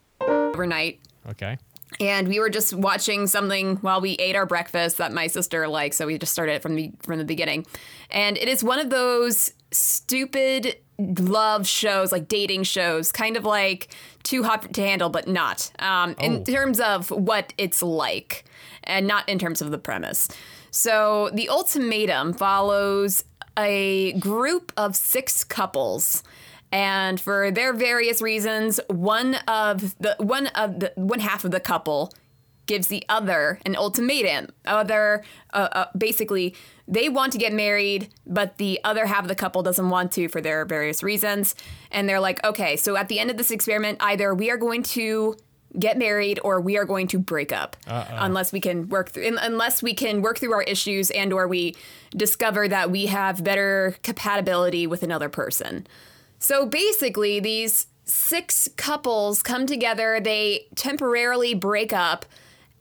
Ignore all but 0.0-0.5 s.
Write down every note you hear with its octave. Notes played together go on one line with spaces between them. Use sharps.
C5
D4 A#4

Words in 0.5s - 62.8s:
overnight Okay. And we were just watching something while we ate our breakfast that my sister liked. So we just started it from the from the beginning, and it is one of those stupid love shows, like dating shows, kind of like too hot to handle, but not um, Oh. in terms of what it's like, and not in terms of the premise. So the ultimatum follows a group of six couples and for their various reasons one of the one of the one half of the couple gives the other an ultimatum. Other uh, uh, basically they want to get married but the other half of the couple doesn't want to for their various reasons. And they're like okay so at the end of this experiment either we are going to get married or we are going to break up. Unless we can work through unless we can work through our issues and or we discover that we have better compatibility with another person so basically, these six couples come together, they temporarily break up